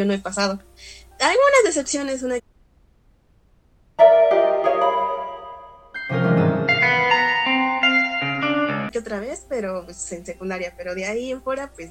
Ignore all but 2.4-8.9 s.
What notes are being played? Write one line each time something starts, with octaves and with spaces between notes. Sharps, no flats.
A#4 D5 E5 A#5
F4 G4 D#5 G5
G#4 A#4 C#5 F5
B5
G6 C7
C3 F3 C#4 F4 A#4
D#3 E3 G3 G#3
G#1 G#2 A5 D#6 E6
F5
B3
A#5
C4
F5
C#3
D4
C#2